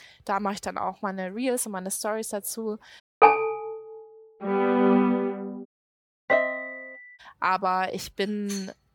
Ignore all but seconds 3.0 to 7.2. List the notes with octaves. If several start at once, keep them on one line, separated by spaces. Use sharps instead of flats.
A4 G#5 A5
G3 B3
C4 D#5 E5 B6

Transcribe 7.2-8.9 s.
Aber ich bin